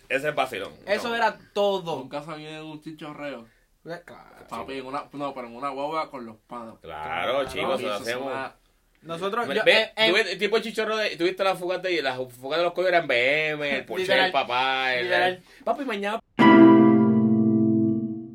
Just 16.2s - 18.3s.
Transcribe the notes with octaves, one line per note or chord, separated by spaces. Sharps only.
A2 C3 A#3 E4 D#5 B5